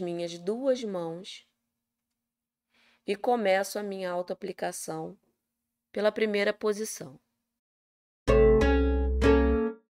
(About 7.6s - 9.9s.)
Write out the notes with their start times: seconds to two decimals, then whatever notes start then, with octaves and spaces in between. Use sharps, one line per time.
8.28 A1 C3 A3 C#5
8.61 C2 C#4
9.22 A#3 C#4 A4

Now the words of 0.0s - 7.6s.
minhas duas mãos e começo a minha autoaplicação pela primeira posição,